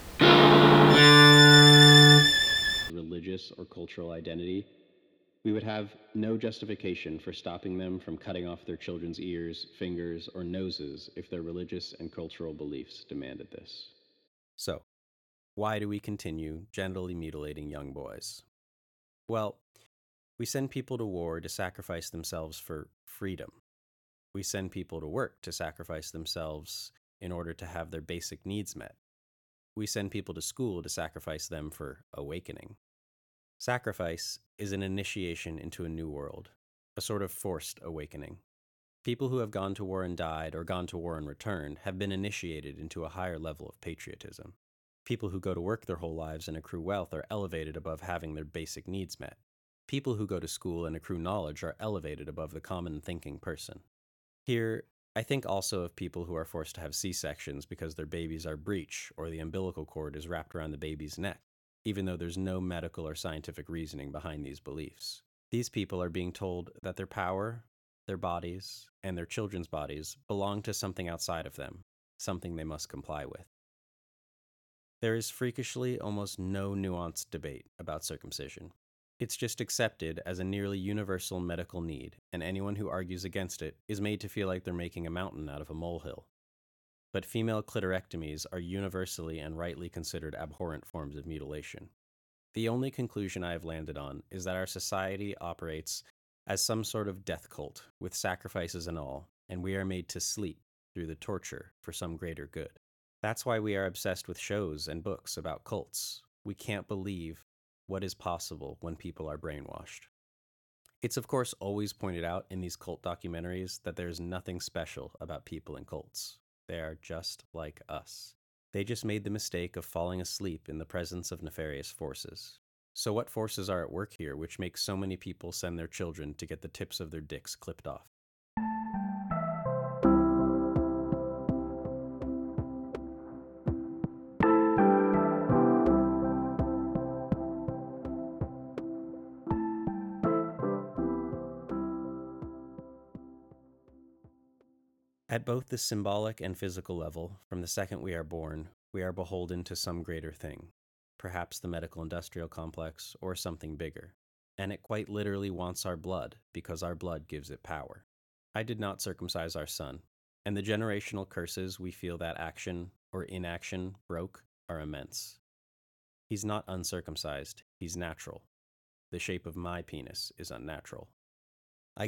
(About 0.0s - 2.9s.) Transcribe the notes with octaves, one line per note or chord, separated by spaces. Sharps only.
D3 F4 G#4
D3 A6